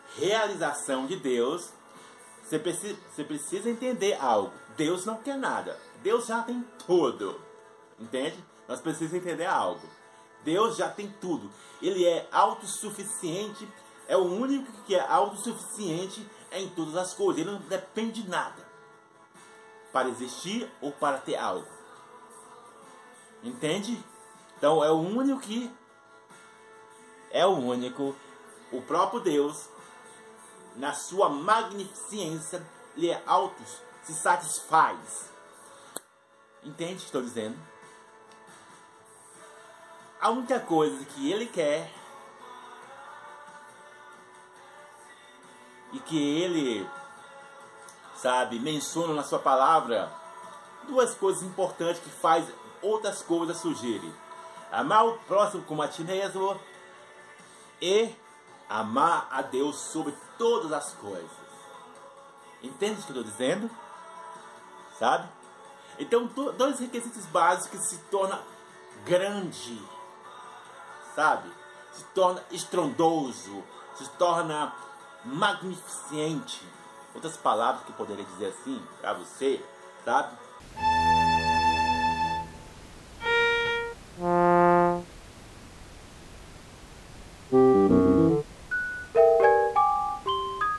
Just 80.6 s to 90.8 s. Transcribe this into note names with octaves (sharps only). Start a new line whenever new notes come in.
E2 A5
A#4
F3
C3 G4
G2
B1 F#2
C2
E3
D3
F#6
A4 A#4 E5 G5
G4 A#4 B4 D5 G#5 G#6
G5 G#5 D6
G4 C6 G7
D#6 G#6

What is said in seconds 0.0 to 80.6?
realização de Deus, você precisa, você precisa entender algo. Deus não quer nada. Deus já tem tudo. Entende? Nós precisamos entender algo. Deus já tem tudo. Ele é autossuficiente. É o único que é autossuficiente em todas as coisas. Ele não depende de nada para existir ou para ter algo. Entende? Então é o único que é o único, o próprio Deus, na sua magnificência, ele é autos, se satisfaz. Entende o que estou dizendo? A única coisa que ele quer e que ele sabe, menciona na sua palavra duas coisas importantes que faz outras coisas surgirem. Amar o próximo como a ti mesmo e amar a Deus sobre todas as coisas. Entende o que eu estou dizendo? Sabe? Então, dois requisitos básicos que se torna grande, sabe? Se torna estrondoso, se torna magnificente outras palavras que poderia dizer assim para você, sabe?